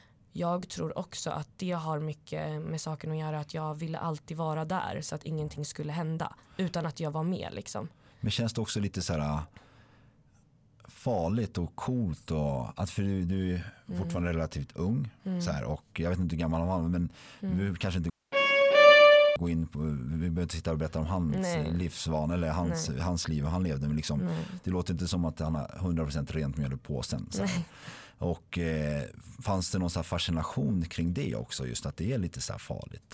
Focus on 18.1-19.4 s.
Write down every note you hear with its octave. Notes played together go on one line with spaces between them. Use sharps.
C#5
D5